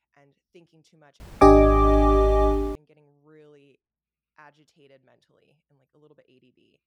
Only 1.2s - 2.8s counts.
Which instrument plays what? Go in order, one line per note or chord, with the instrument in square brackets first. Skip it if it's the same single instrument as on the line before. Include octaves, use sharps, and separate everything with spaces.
[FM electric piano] G#1 D4 G4 D#5 G#5 D6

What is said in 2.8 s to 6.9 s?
and getting really agitated mentally and like a little bit ADD,